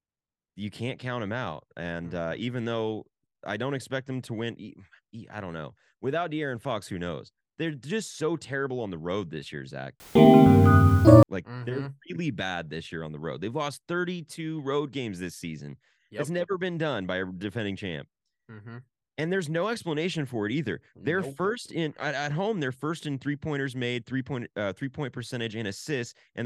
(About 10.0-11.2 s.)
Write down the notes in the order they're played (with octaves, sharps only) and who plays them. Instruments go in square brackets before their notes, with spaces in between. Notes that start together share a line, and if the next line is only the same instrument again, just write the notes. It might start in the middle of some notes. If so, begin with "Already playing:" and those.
[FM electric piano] D#3 A#3 [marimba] A3 C4 E5 [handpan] G4
[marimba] C#3 C4
[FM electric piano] G2
[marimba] F2 D#6 F#6
[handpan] A#2 D#4 D5 [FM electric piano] E4 C#5